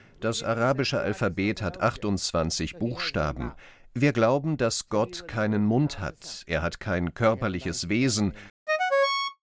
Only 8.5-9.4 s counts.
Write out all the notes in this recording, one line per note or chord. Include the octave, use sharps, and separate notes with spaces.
D#5
F#5
C#5
C#6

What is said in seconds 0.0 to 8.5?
Das arabische Alphabet hat 28 Buchstaben. Wir glauben, dass Gott keinen Mund hat, er hat kein körperliches Wesen,